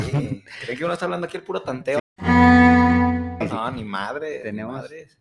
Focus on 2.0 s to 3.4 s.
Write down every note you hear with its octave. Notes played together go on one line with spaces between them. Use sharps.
F2 B3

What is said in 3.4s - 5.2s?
Sí, sí. No, ni madre. ni Tenemos- madres.